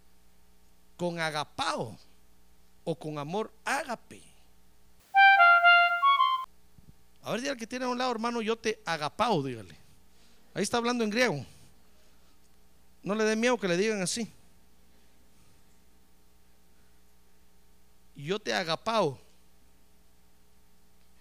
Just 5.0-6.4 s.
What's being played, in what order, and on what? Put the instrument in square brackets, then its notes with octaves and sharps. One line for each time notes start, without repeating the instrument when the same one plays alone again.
[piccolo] G5
F5
F5
C#6
C6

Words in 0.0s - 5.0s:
Con agapao o con amor ágape.